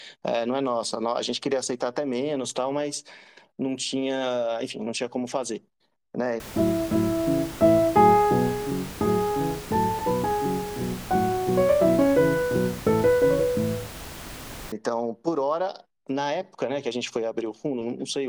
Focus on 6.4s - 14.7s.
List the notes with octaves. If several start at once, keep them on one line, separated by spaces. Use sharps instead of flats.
A2 F#3 E4 E5
A2 F#3 E4 E5
C#3 E3
A2 E3 E4 E5
A2 F#3 G#4 G#5
B2 F#3
C#3 F#3
A2 F#3 G#4 G#5
C#3 E3
A2 F#3 A4 A5
A5
B2 F#3 B4 B5
G#4 G#5
C#3 F#3
B2 F#3
A2 F#3 F#4 F#5
B2 F#3
C#5
D5
B2 F#3 E4 E5
C#4 C#5
C#3 E3 B4
B2 F#3
A2 E3 A4
B4
C#3 E3 B4 C#5
B4
A2 E3